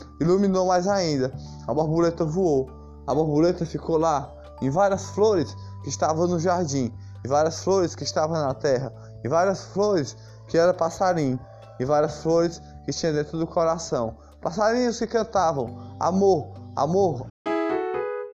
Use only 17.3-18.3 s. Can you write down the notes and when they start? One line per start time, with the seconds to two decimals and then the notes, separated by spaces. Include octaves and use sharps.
17.46 E4 G#4
17.69 F#4 A4
17.94 G#4 B4